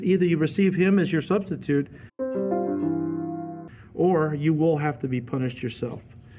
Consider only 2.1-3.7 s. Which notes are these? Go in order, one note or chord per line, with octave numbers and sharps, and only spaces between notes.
C4
G3
F4
G2
E3